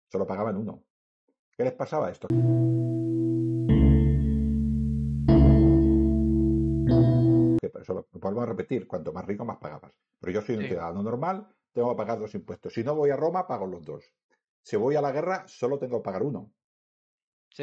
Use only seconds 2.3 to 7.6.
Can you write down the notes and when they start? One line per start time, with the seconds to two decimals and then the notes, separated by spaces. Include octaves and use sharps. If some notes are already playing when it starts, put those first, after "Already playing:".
Already playing: B2 B3 E4
3.69 C#2 C#3 A3
5.28 C#2 C#3 A3 E4
6.87 B2 B3 E4